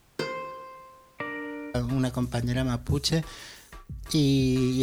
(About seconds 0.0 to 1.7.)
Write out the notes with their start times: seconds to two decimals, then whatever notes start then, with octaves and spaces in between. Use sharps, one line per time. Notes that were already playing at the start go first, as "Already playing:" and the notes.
0.19 C5
1.20 D4 A#4 D5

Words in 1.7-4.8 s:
una compañera mapuche y